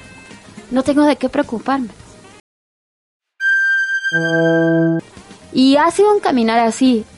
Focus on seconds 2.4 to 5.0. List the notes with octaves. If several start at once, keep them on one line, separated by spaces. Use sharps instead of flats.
G6
E3